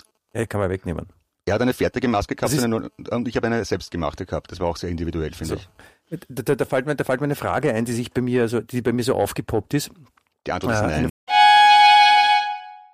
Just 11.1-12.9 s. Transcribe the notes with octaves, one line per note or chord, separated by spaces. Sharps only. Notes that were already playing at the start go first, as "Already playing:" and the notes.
F#5 G#5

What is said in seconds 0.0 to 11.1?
Ja, kann man wegnehmen. Er hat eine fertige Maske gehabt und ich habe eine selbstgemachte gehabt. Das war auch sehr individuell, finde So. ich. Da, da, da, fällt mir, da fällt mir eine Frage ein, die sich bei mir, also die bei mir so aufgepoppt ist. Die Antwort Äh, ist ein nein.